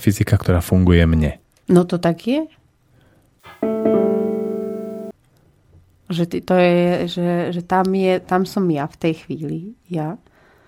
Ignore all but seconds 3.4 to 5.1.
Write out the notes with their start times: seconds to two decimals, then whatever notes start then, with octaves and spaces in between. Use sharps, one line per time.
3.62 A3
3.85 A3
3.94 G3